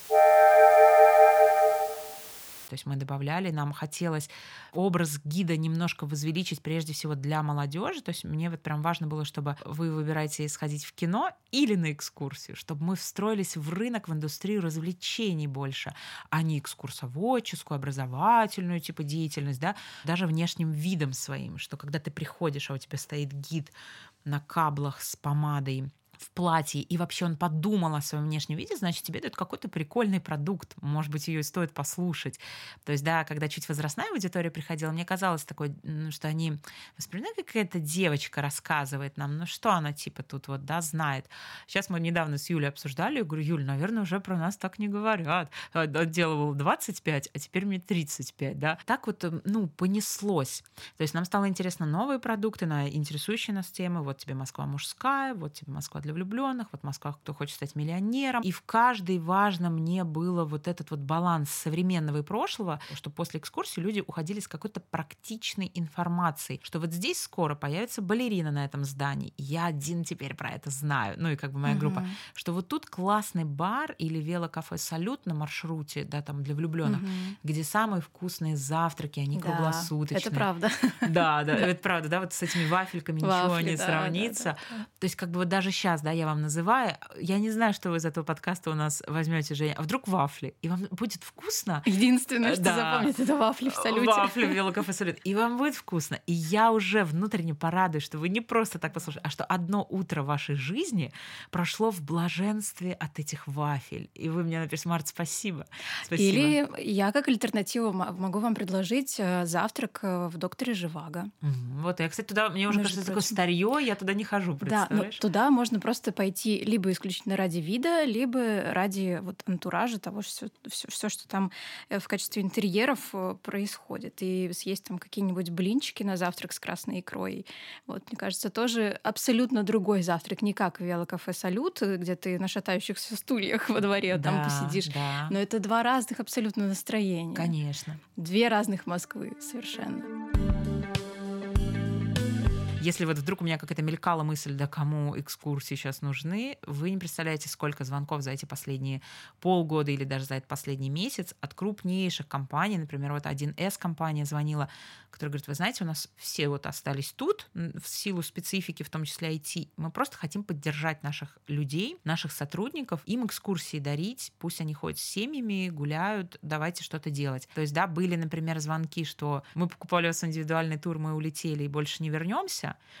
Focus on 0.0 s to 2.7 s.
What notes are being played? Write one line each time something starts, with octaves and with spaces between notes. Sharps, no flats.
A4 D#5 F5 G5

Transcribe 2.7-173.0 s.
То есть мы добавляли, нам хотелось образ гида немножко возвеличить, прежде всего для молодежи. То есть мне вот прям важно было, чтобы вы выбираете сходить в кино или на экскурсию, чтобы мы встроились в рынок, в индустрию развлечений больше, а не экскурсоводческую, образовательную типа деятельность, да, даже внешним видом своим, что когда ты приходишь, а у тебя стоит гид на каблах с помадой в платье, и вообще он подумал о своем внешнем виде, значит, тебе дают какой-то прикольный продукт. Может быть, ее стоит послушать. То есть, да, когда чуть возрастная аудитория приходила, мне казалось такое, что они воспринимают, как какая-то девочка рассказывает нам, ну что она типа тут вот, да, знает. Сейчас мы недавно с Юлей обсуждали, я говорю, Юль, наверное, уже про нас так не говорят. Было 25, а теперь мне 35, да. Так вот, ну, понеслось. То есть нам стало интересно новые продукты на интересующие нас темы. Вот тебе Москва мужская, вот тебе Москва для влюбленных, вот Москва, кто хочет стать миллионером. И в каждой важно мне было вот этот вот баланс современного и прошлого, что после экскурсии люди уходили с какой-то практичной информацией, что вот здесь скоро появится балерина на этом здании. Я один теперь про это знаю, ну и как бы моя угу. группа, что вот тут классный бар или велокафе «Салют» на маршруте, да, там для влюбленных, угу. где самые вкусные завтраки, они да, круглосуточные. Это правда. Да, да, это правда, да, вот с этими вафельками ничего не сравнится. То есть как бы вот даже сейчас, да, я вам называю, я не знаю, что вы из этого подкаста у нас возьмете, Женя, а вдруг вафли, и вам будет вкусно. Единственное, что запомнит, это вафли в салюте. Вафли в велокафе салют. И вам будет вкусно. И я уже внутренне порадуюсь, что вы не просто так послушали, а что одно утро вашей жизни прошло в блаженстве от этих вафель. И вы мне напишите, Март, спасибо. спасибо. Или я как альтернативу могу вам предложить э, завтрак э, в докторе Живаго. Вот, я, кстати, туда, мне уже Между кажется, такое старье, я туда не хожу, представляешь? Да, но туда можно просто пойти либо исключительно ради вида, либо ради вот антуража того, все, все, все, что там э, в качестве интерьеров происходит. И съесть там какие-нибудь блинчики на завтрак с красной икрой. Вот, мне кажется, тоже абсолютно другой завтрак, не как в велокафе «Салют», где ты на шатающихся стульях во дворе да, там посидишь. Да. Но это два разных абсолютно настроения. Конечно. Две разных Москвы совершенно. Если вот вдруг у меня какая-то мелькала мысль, да кому экскурсии сейчас нужны, вы не представляете, сколько звонков за эти последние полгода или даже за этот последний месяц от крупнейших компаний, например, вот 1С компания звонила, которая говорит, вы знаете, у нас все вот остались тут в силу специфики, в том числе IT. Мы просто хотим поддержать наших людей, наших сотрудников, им экскурсии дарить, пусть они ходят с семьями, гуляют, давайте что-то делать. То есть, да, были, например, звонки, что мы покупали у вас индивидуальный тур, мы улетели и больше не вернемся, 下。